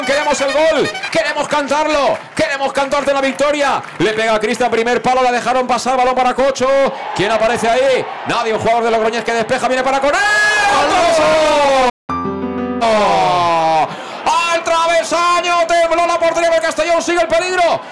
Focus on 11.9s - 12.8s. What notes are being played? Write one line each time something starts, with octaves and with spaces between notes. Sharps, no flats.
F2 D6
G3
B3
B3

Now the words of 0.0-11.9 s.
Queremos el gol. Queremos cantarlo. Queremos cantarte la victoria. Le pega a Cristian primer palo. La dejaron pasar. Balón para Cocho. ¿Quién aparece ahí? Nadie. Un jugador de Logroñés que despeja. Viene para Corner.